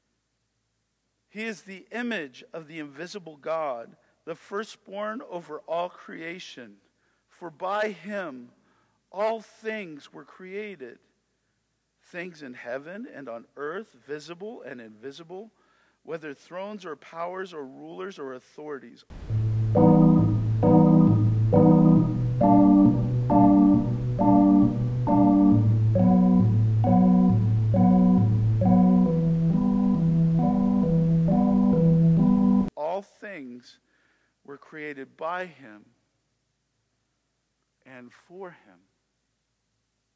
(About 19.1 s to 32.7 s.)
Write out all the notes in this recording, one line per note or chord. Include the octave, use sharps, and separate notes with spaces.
A2
E3 G3 B3 D#4
A2
E3 G3 B3 D#4
A2
E3 G3 B3 D#4
B2
G3 A#3 D4
B2
G3 A#3 D4
B2
G3 A#3 D4
B2
G3 A#3 D4
A2
F#3 B3
A2
F#3 B3
A2
F#3 B3
A2
F#3 B3
E3
G3 B3
E3
G3 B3
E3
G3 B3
E3
G3 B3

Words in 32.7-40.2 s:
All things were created by him and for him.